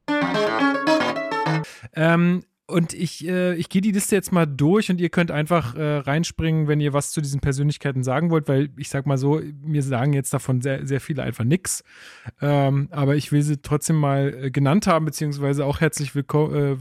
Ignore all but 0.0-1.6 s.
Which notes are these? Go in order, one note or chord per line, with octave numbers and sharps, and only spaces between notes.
D4
F2
G#3
A2
C#4
C#5
D#4
A#2
E5
A4
D#3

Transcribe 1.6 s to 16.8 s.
Ähm, und ich, äh, ich gehe die Liste jetzt mal durch und ihr könnt einfach äh, reinspringen, wenn ihr was zu diesen Persönlichkeiten sagen wollt, weil ich sag mal so, mir sagen jetzt davon sehr, sehr viele einfach nix. Ähm, aber ich will sie trotzdem mal äh, genannt haben, beziehungsweise auch herzlich willko äh,